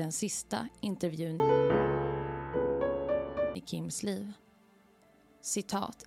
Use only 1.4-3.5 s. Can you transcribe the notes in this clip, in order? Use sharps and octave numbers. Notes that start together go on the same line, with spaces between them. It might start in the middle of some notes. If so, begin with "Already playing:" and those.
Already playing: C#2 C#3 A4
B4
C#2 C#3
C#2 C#3 B4
C#5
D5
D5